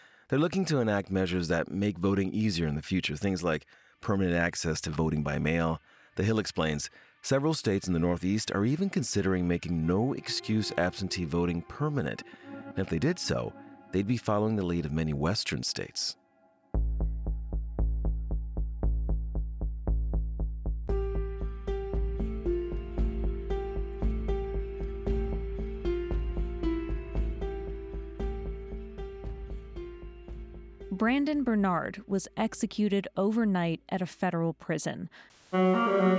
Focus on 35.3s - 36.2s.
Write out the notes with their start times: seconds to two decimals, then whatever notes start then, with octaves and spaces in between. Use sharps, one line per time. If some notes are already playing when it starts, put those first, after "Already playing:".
35.53 F#3
35.74 A#3
35.87 G3
35.99 F#3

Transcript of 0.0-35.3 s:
They're looking to enact measures that make voting easier in the future, things like permanent access to voting by mail. The Hill explains several states in the Northeast are even considering making no excuse absentee voting permanent and if they did so, they'd be following the lead of many Western states. Brandon Bernard was executed overnight at a federal prison.